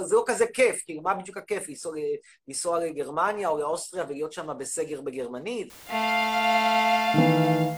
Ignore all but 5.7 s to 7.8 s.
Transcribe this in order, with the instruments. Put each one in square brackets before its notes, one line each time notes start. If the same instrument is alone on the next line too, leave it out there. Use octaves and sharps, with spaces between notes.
[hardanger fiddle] A3 [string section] F5
[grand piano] D#3 E3